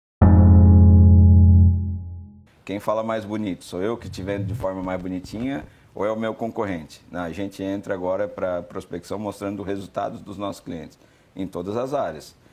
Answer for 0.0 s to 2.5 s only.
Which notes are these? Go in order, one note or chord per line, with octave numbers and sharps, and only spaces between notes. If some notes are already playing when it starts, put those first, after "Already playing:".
F1 F2 G#2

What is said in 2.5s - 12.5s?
quem fala mais bonito sou eu que te vendo de forma mais bonitinha ou é o meu concorrente? A gente entra agora para prospecção mostrando resultados dos nossos clientes em todas as áreas.